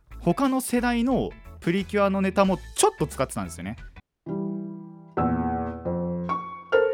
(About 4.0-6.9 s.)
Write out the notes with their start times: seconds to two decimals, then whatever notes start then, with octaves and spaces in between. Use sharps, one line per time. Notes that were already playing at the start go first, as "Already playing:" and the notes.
4.26 E3 G3
5.17 E2 A#2 E6
5.85 F2
6.29 C#6
6.72 A4 A#4 C5 F6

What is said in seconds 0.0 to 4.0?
他の世代のプリキュアのネタもちょっと使ってたんですよね。